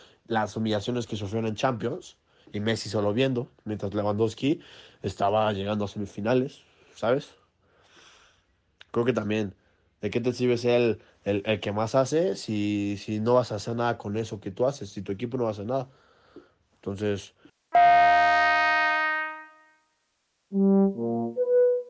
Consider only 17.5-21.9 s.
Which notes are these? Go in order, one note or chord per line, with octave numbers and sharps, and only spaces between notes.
D#4 F5
G3
A#2
B4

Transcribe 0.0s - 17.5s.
las humillaciones que sufrieron en Champions, y Messi solo viendo, mientras Lewandowski estaba llegando a semifinales, ¿sabes? Creo que también, ¿de qué te sirve ser el, el, que más hace si, si no vas a hacer nada con eso que tú haces, si tu equipo no va a hacer nada? Entonces,